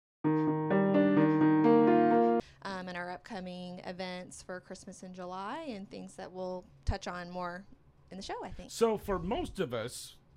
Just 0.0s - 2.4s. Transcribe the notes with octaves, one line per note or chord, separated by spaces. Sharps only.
D#3
D#3
G3
D4
D#3
D#3
A#3
F4
A#3